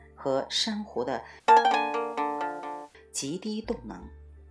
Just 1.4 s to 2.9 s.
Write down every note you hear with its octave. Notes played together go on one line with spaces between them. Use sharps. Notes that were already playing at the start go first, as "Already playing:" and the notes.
A#3 A5
G#5
G5
D3 G#5
A#3
D3
F3
D3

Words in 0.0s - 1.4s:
和珊瑚的